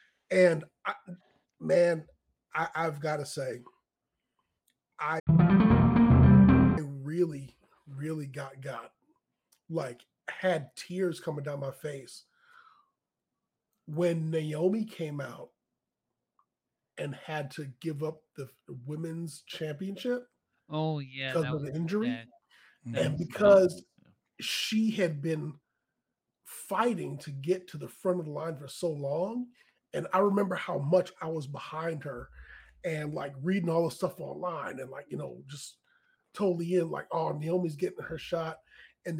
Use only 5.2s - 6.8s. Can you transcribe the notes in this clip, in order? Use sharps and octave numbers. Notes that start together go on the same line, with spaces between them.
E3
F3
G3
A3
E1 A#3
A#3
E2 C3
G3
E1 C4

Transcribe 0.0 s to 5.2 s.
And I, man, I, I've got to say, I